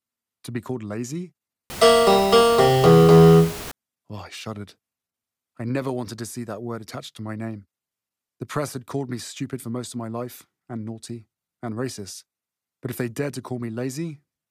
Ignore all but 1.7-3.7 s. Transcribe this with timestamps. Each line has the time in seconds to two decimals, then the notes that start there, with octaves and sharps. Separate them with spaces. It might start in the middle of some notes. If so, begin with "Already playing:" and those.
1.82 A#3 E5
2.07 G3
2.33 A#3
2.59 C3
2.84 E2
3.09 E2